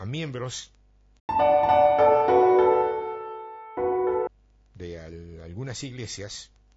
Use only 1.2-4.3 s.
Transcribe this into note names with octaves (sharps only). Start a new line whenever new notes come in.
A5
D5 F#5
A5
D5 F#5
A4 D5
F#4 B4
A4
F#4 B4
A4